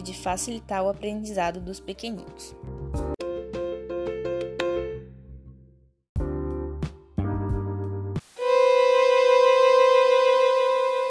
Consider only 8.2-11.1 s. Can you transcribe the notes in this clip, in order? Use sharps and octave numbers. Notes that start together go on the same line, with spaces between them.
B4 C5